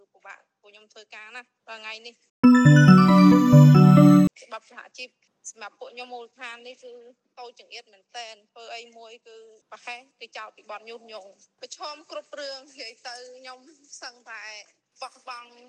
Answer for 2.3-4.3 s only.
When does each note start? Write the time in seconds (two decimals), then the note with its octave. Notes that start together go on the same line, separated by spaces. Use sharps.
2.43 B3 E6
2.55 A6
2.65 D3 A6
2.76 F#6
2.88 F#3 E6
2.98 D6
3.08 D4 B5
3.18 D6
3.31 B3
3.53 D3
3.75 F#3 E6
3.97 D4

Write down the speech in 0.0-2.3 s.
ពិបាកពួកខ្ញុំធ្វើការណាដល់ថ្ងៃនេះ